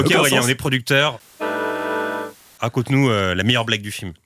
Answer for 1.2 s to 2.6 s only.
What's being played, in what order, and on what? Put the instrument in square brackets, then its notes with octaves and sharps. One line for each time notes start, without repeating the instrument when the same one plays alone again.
[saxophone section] A2 G3 A3 D4 D#4 B4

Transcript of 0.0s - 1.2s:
Ok, Aurélien, on est producteur.